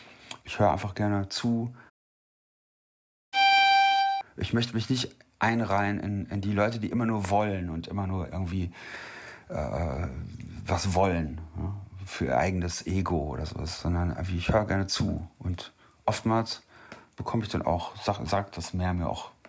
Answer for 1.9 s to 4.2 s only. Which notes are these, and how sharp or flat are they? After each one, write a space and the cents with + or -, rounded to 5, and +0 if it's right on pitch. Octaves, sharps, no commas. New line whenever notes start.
G5 +0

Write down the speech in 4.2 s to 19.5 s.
Ich möchte mich nicht einreihen in, in die Leute, die immer nur wollen und immer nur irgendwie äh, was wollen ja, für ihr eigenes Ego oder sowas, sondern ich höre gerne zu und oftmals bekomme ich dann auch, sag, sagt das Meer mir auch